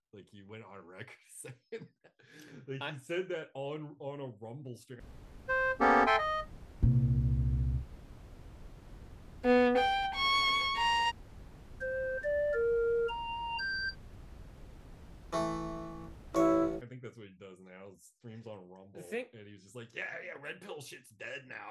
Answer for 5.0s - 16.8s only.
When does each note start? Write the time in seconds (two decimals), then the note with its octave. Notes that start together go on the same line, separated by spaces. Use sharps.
5.49 C5
5.80 A#3 B3 C#4 G4 A4
6.07 A4 E5 G5 G#5 C6
6.19 D#5
6.83 C2 A#2
9.45 B3
9.78 G5
10.15 C#6
10.77 A#5
11.81 C5
12.24 D5
12.53 A#4
13.09 A#5
13.59 G6
15.33 E3 A3
16.35 A1 E4 C#5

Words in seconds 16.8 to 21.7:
I think that's what he does now. Streams on Rumble. Thing- and he was just like, Yeah, yeah, red pill shit's dead now.